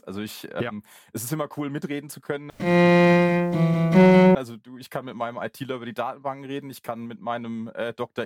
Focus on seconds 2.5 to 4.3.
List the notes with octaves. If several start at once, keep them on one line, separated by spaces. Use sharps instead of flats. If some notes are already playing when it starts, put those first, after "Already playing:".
F3
E3
F#3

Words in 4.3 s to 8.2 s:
Also du, ich kann mit meinem ITler über die Datenbanken reden, ich kann mit meinem äh, Dr.